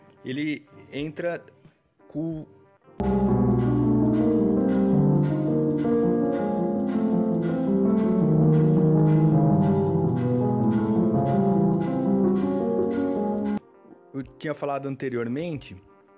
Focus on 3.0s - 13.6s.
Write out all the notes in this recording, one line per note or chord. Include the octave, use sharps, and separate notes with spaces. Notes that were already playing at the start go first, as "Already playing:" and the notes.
Already playing: C2 G#3
G#3
B2
F4
D4
A3
D#4
A#3
G3
C4
G3
D3
F3
D#4
A#3
D4
A#3
F3
C#4
G#3
F3
C4
A3
F3
E3
C4
G3
A3
F#3
D#3
A#3
F#3
D#3
G#3
E3
C#3
G2
G3
E3
B2
B3
G#3
A2
A3
F3
C#3
G3
E3
F4
C4
G3
F#4
C#4
A#3
F#4
C#4
G#3
G#3